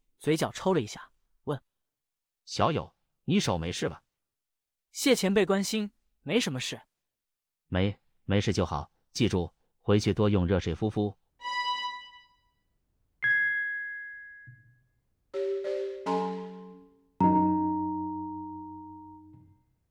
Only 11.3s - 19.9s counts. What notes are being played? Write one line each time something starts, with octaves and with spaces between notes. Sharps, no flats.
B5
G#6 C7
G4 C#5
G4 C5 D5
F#3 C#4 A4 G#5 A#5 C6
F#2 D#4 A#5